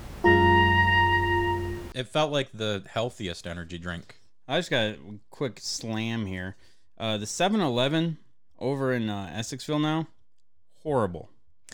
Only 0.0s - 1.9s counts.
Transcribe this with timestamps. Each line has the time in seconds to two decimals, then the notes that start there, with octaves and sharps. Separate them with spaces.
0.24 F#2 G#3 F4 A#5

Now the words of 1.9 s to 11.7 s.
It felt like the healthiest energy drink. I just got a quick slam here. Uh, the 7-Eleven over in uh, Essexville now, horrible,